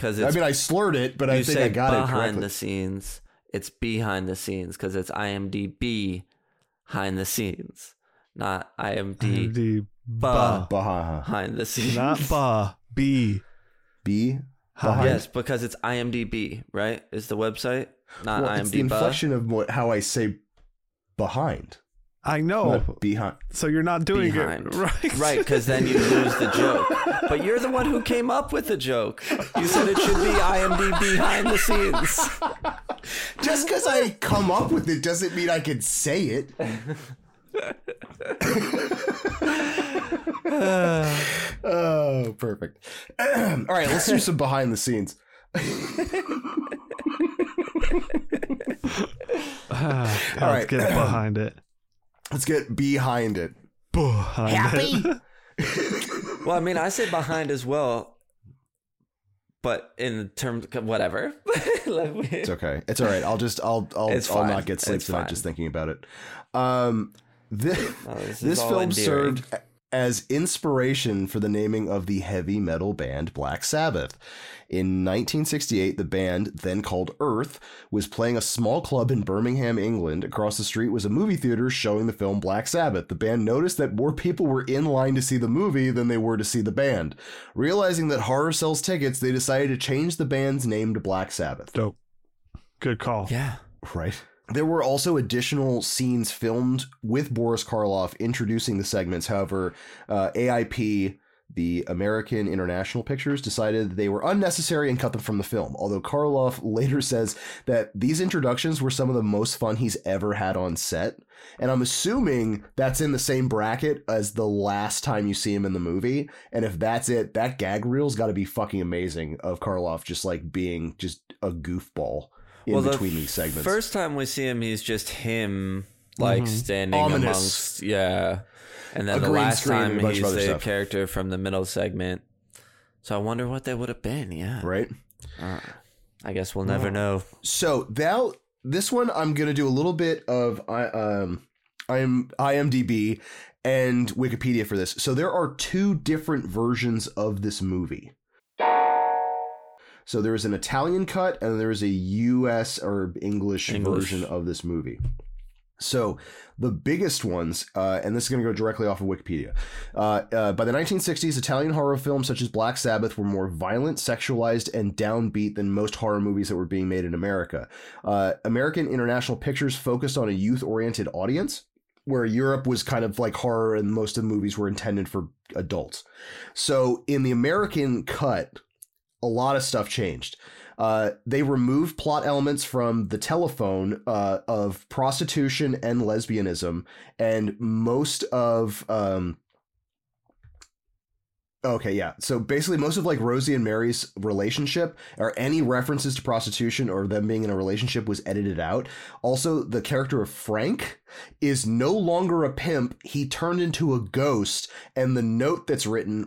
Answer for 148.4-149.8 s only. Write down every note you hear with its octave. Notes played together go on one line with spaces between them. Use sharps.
A#4 C#5 D#5 F#5 A5 A#5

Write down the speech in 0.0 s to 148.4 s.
'Cause I mean, I slurred it, but I think I got it behind the scenes. It's behind the scenes because it's IMDb behind the scenes, not IMD The Ba. ba. Behind the scenes. Not ba. B. B? Hi. Yes, because it's IMDb, right? Is the website not Well, it's the inflection of what, how I say behind. I know. Not behind. So you're not doing Behind. it right. Right, because then you lose the joke. But you're the one who came up with the joke. You said it should be IMDb behind the scenes. Just because I come up with it doesn't mean I can say it. oh, perfect. All right, let's do some behind the scenes. Ah, All let's get behind it. Let's get behind it. Behind it. Well, I mean, I say behind as well, but in terms of whatever. It's okay. It's all right. I'll just I'll I'll It's I'll fine. not get sleep It's tonight fine. just thinking about it. Um, this No, this this film endearing. served as inspiration for the naming of the heavy metal band Black Sabbath. In 1968, the band, then called Earth, was playing a small club in Birmingham, England. Across the street was a movie theater showing the film Black Sabbath. The band noticed that more people were in line to see the movie than they were to see the band. Realizing that horror sells tickets, they decided to change the band's name to Black Sabbath. Dope. Good call. Yeah. Right. There were also additional scenes filmed with Boris Karloff introducing the segments. However, uh, AIP, the American International Pictures, decided they were unnecessary and cut them from the film. Although Karloff later says that these introductions were some of the most fun he's ever had on set. And I'm assuming that's in the same bracket as the last time you see him in the movie. And if that's it, that gag reel's got to be fucking amazing of Karloff just like being just a goofball in the between these segments. First time we see him, he's just him, like standing Ominous. amongst, yeah. And then A the last time a bunch of he's the stuff. character from the middle segment. So I wonder what they would have been. Yeah, right? I guess we'll never know. So that this one I'm gonna do a little bit of I um I'm IMDb and Wikipedia for this. So there are two different versions of this movie.